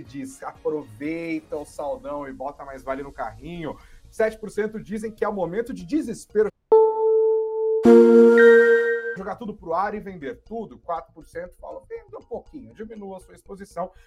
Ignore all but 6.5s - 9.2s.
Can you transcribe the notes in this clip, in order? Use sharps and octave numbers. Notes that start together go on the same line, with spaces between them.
A4
A#3 F4 A#4
G6 A#6